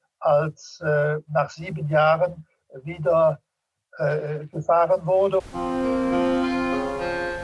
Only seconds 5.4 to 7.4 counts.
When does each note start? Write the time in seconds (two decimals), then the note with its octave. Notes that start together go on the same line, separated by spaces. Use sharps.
5.52 F3 C4
5.82 A#3
6.11 F3
6.41 F4
6.71 C#3
6.99 F3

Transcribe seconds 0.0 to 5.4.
als äh, nach sieben Jahren wieder äh, gefahren wurde.